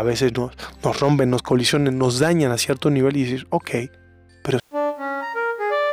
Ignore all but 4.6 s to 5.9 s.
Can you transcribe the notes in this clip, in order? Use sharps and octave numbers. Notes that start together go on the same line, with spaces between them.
D4
C#4
A#5
A#4
G#4
D5